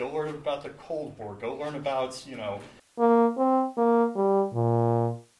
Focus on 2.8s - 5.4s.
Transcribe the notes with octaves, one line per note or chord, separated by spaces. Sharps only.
A#3
C4
A#3
G3
A#2